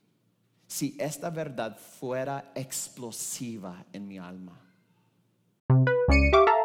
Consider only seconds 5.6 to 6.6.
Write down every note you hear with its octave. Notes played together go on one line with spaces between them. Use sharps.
C3
B4
C#2 C#3 D5 C#7 D#7
G4 E5 F5 C#6 D6
A4 E5 F5 A5 A#5